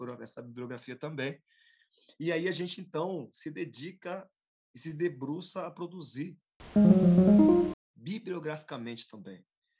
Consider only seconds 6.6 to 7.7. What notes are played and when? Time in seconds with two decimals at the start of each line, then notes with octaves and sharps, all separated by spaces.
6.76 G#3
6.85 F3
6.90 F#3
7.03 F3
7.18 F#3
7.28 G#3
7.39 D#4
7.49 F4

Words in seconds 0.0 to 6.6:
essa bibliografia também. E aí a gente, então, se dedica e se debruça a produzir